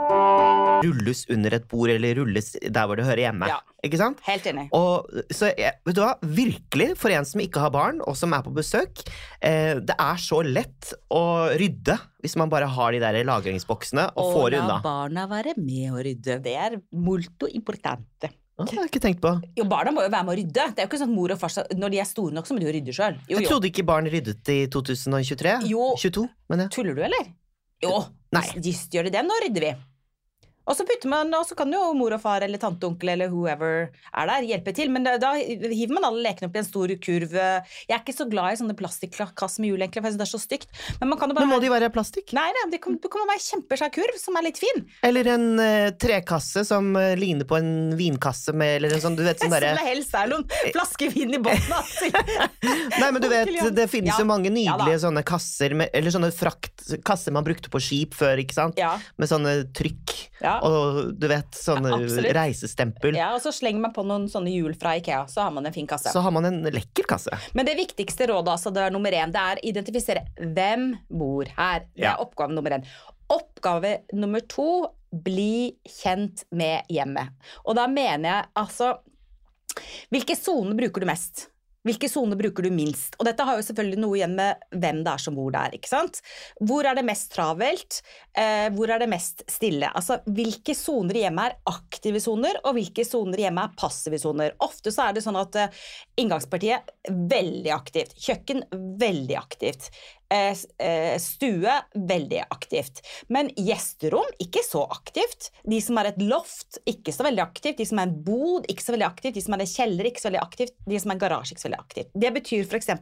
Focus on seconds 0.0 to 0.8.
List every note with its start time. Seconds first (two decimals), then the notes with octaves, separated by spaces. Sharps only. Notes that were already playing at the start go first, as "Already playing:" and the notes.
Already playing: D4
0.09 G3
0.38 D4 B5
0.66 D4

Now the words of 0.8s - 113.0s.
rulles under et bord, eller rulles der hvor det hører hjemme. Ja. Ikke sant? Helt enig. Og, så vet du hva, virkelig, for en som ikke har barn, og som er på besøk, eh, det er så lett å rydde hvis man bare har de der lagringsboksene og får det la barna være med å rydde. Det er molto importante. Ah, Det har jeg ikke tenkt på. Jo, barna må jo være med å rydde. Det er jo ikke sånn at mor og far Når de er store nok, så må de jo rydde sjøl. Jeg trodde ikke barn ryddet i 2023. Jo. 22, mener jeg. Tuller du, eller? Jo. Nei. Hvis de gjør det, nå rydder vi. Og så putter man, og så kan jo mor og far eller tante og onkel eller whoever er der, hjelpe til. Men da, da hiver man alle lekene opp i en stor kurv. Jeg er ikke så glad i sånne plastikkasser med hjul, egentlig, for jeg synes det er så stygt. Men man kan jo bare Men må de være plastikk? Nei, nei, det kan, det kan være kjempesvær kurv som er litt fin. Eller en uh, trekasse som uh, ligner på en vinkasse med Eller en sånn, du vet sånn Som derre det helst er noen flasker vin i bunnen av. Nei, men du vet, det finnes Ja. jo mange Ja nydelige sånne kasser med, Eller sånne frakt, kasser man brukte på skip før, ikke sant? Ja. Med sånne trykk. Ja. Og du vet, sånne Ja, reisestempel. ja, og så slenger man på noen sånne hjul fra Ikea, så har man en fin kasse. Så har man en lekker kasse. Men det viktigste rådet, altså det er nummer én, det er identifisere hvem bor her. Det er oppgave nummer én. Oppgave nummer to, bli kjent med hjemmet. Og da mener jeg altså Hvilke soner bruker du mest? Hvilke soner bruker du minst? Og dette har jo selvfølgelig noe igjen med hvem det er som bor der. ikke sant? Hvor er det mest travelt? Eh, hvor er det mest stille? Altså, Hvilke soner i hjemmet er aktive soner, og hvilke soner i hjemmet er passive soner? Ofte så er det sånn at eh, inngangspartiet veldig aktivt, kjøkken veldig aktivt, stue veldig aktivt. Men gjesterom ikke så aktivt. De som er et loft, ikke så veldig aktivt. De som er en bod, ikke så veldig aktivt. De som er en kjeller, ikke så veldig aktivt. De som er en garasje, ikke så veldig aktivt. Det betyr f.eks.